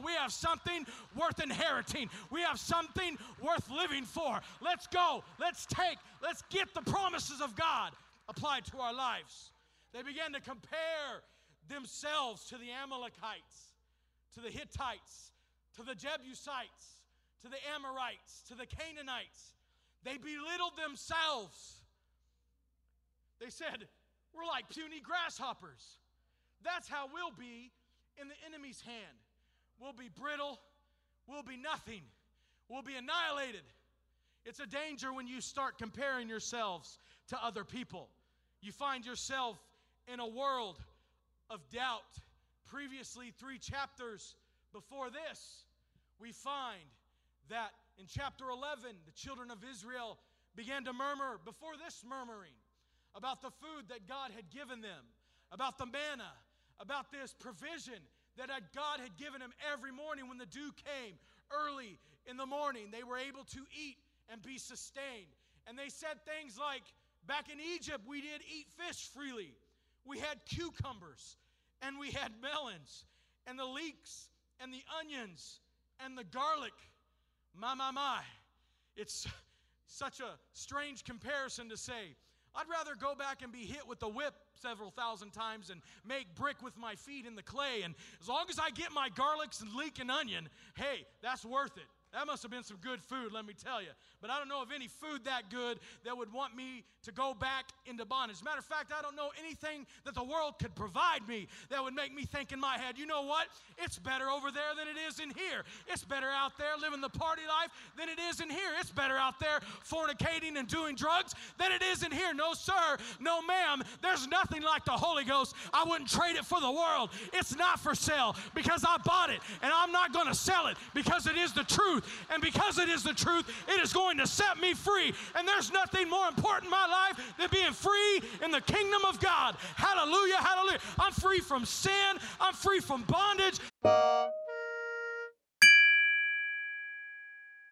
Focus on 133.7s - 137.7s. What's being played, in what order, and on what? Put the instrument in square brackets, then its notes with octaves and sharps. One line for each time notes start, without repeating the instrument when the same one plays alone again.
[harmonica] A#3 F#5 [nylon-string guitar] D#5
[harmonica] A#4
[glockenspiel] G#6 D7 F#7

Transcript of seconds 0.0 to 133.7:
We have something worth inheriting. We have something worth living for. Let's go. Let's take. Let's get the promises of God applied to our lives. They began to compare themselves to the Amalekites, to the Hittites, to the Jebusites, to the Amorites, to the Canaanites. They belittled themselves. They said, We're like puny grasshoppers. That's how we'll be in the enemy's hand. We'll be brittle, we'll be nothing, we'll be annihilated. It's a danger when you start comparing yourselves to other people. You find yourself in a world of doubt. Previously, three chapters before this, we find that in chapter 11, the children of Israel began to murmur before this murmuring about the food that God had given them, about the manna, about this provision that God had given them every morning when the dew came early in the morning. They were able to eat and be sustained. And they said things like, back in Egypt, we did eat fish freely. We had cucumbers and we had melons and the leeks and the onions and the garlic. My, my, my. It's such a strange comparison to say. I'd rather go back and be hit with the whip several thousand times and make brick with my feet in the clay. And as long as I get my garlics and leek and onion, hey, that's worth it. That must have been some good food, let me tell you. But I don't know of any food that good that would want me to go back into bondage. Matter of fact, I don't know anything that the world could provide me that would make me think in my head, you know what? It's better over there than it is in here. It's better out there living the party life than it is in here. It's better out there fornicating and doing drugs than it is in here. No, sir. No, ma'am. There's nothing like the Holy Ghost. I wouldn't trade it for the world. It's not for sale because I bought it and I'm not going to sell it because it is the truth. And because it is the truth, it is going to set me free. And there's nothing more important in my life than being free in the kingdom of God. Hallelujah, hallelujah. I'm free from sin. I'm free from bondage.